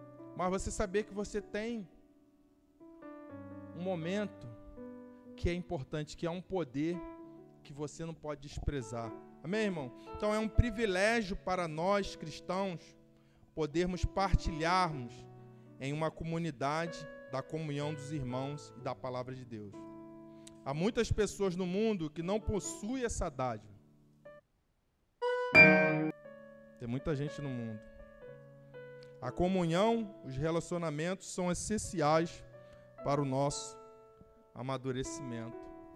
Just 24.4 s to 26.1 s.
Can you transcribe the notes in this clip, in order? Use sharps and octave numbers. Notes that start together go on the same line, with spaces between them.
B4
D#3 F#3 D#4 D7